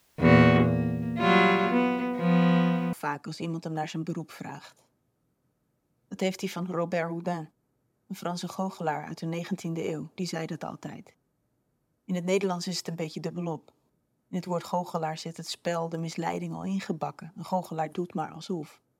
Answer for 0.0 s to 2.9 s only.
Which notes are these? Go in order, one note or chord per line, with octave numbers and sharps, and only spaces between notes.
E2 A#2 F#4
A#3
F#3 G3 F4
B3
F3 B3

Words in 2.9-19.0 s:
vaak als iemand hem naar zijn beroep vraagt. Dat heeft hij van Robert Houdin, een Franse goochelaar uit de 19e eeuw, die zei dat altijd. In het Nederlands is het een beetje dubbelop. In het woord goochelaar zit het spel, de misleiding al ingebakken. Een goochelaar doet maar alsof.